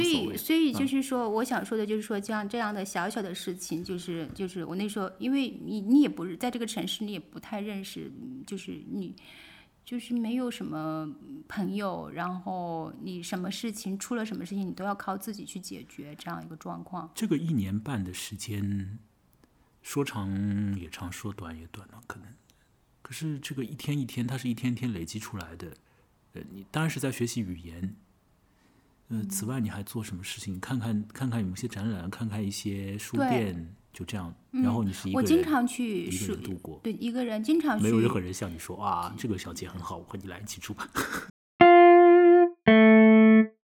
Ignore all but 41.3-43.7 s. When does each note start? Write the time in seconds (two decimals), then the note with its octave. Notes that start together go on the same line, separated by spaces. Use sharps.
41.61 F4
42.68 A3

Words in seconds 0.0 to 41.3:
以所以就是说，我想说的就是说，像这样的小小的事情，就是就是我那时候，因为你你也不是在这个城市，你也不太认识，嗯就是你。就是没有什么朋友，然后你什么事情出了什么事情，你都要靠自己去解决，这样一个状况。这个一年半的时间，说长也长，说短也短了，可能。可是这个一天一天，它是一天天累积出来的。呃，你当然是在学习语言。呃，此外你还做什么事情？看看看看有没有一些展览，看看一些书店，就这样。然后你是一个人，我经常去一个书人度过，对一个人经常去，没有任何人向你说啊，这个小姐很好，我和你来一起住吧。